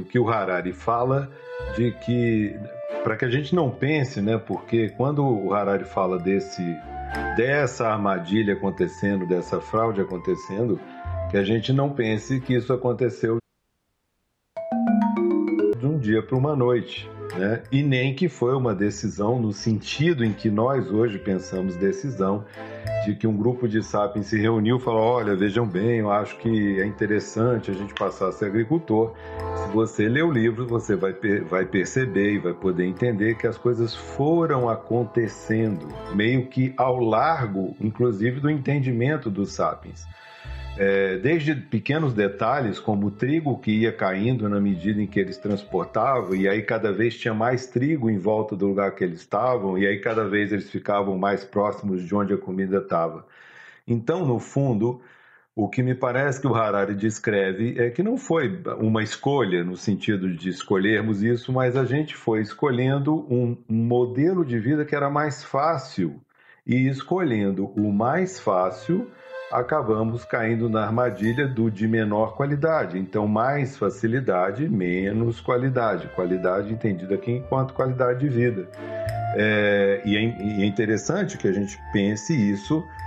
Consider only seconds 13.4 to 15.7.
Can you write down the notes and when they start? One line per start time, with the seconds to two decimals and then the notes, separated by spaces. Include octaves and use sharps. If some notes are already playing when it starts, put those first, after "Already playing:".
14.57 E5
14.72 A#3
14.87 G#3
15.02 A#5
15.17 F4
15.31 D#4
15.48 E4
15.59 G#4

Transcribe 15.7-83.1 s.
de um dia para uma noite, né? E nem que foi uma decisão no sentido em que nós hoje pensamos decisão de que um grupo de sapiens se reuniu e falou: olha, vejam bem, eu acho que é interessante a gente passar a ser agricultor. Se você ler o livro, você vai, vai perceber e vai poder entender que as coisas foram acontecendo, meio que ao largo, inclusive, do entendimento dos sapiens. É, desde pequenos detalhes, como o trigo que ia caindo na medida em que eles transportavam, e aí cada vez tinha mais trigo em volta do lugar que eles estavam, e aí cada vez eles ficavam mais próximos de onde a comida estava. Então, no fundo, o que me parece que o Harari descreve é que não foi uma escolha no sentido de escolhermos isso, mas a gente foi escolhendo um, um modelo de vida que era mais fácil. E escolhendo o mais fácil, acabamos caindo na armadilha do de menor qualidade. Então, mais facilidade, menos qualidade. Qualidade entendida aqui enquanto qualidade de vida. É, e, é, e é interessante que a gente pense isso